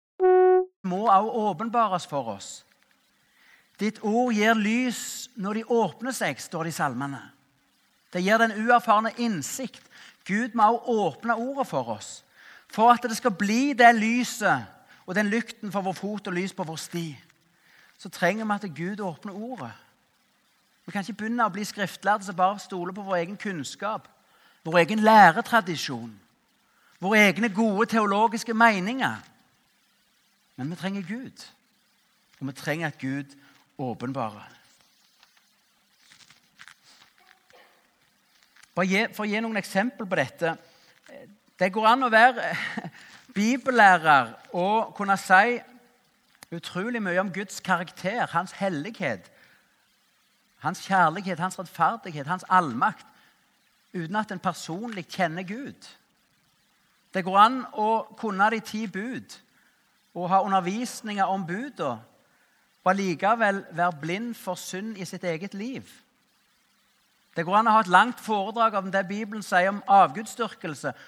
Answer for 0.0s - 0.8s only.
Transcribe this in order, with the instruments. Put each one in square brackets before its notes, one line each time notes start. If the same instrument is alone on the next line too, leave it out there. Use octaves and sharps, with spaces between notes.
[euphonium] F#4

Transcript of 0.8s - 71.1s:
må også åpenbares for oss. Ditt ord gir lys når de åpner seg, står det i salmene. Det gir den uerfarne innsikt. Gud må også åpne ordet for oss. For at det skal bli det lyset og den lykten for vår fot og lys på vår sti, så trenger vi at Gud åpner ordet. Vi kan ikke begynne å bli skriftlærde som bare stoler på vår egen kunnskap vår egen læretradisjon, våre egne gode teologiske meninger. Men vi trenger Gud, og vi trenger at Gud åpenbarer. For å gi noen eksempel på dette Det går an å være bibellærer og kunne si utrolig mye om Guds karakter, hans hellighet, hans kjærlighet, hans rettferdighet, hans allmakt uten at en personlig kjenner Gud. Det går an å kunne de ti bud og ha undervisninger om budene og allikevel være blind for synd i sitt eget liv. Det går an å ha et langt foredrag om det Bibelen sier om avgudsdyrkelse,